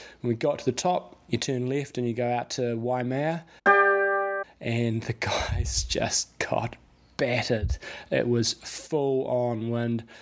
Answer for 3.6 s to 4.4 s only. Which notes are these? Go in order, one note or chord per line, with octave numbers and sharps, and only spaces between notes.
G4 D5 G5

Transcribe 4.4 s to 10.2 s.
and the guys just got battered. It was full on wind,